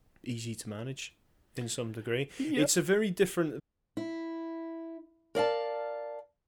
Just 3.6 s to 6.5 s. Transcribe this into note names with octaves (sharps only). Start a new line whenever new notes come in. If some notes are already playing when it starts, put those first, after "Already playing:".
E4
A#4 D5 F5 A5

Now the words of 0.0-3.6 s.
easy to manage in some degree. Yeah. It's a very different.